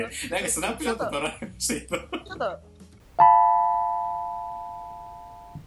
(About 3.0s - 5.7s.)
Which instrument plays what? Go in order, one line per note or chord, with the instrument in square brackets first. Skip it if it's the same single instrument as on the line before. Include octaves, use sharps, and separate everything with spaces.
[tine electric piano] F5 A5 B5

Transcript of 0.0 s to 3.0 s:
なんかスナップショット撮られましたけど。ちょっと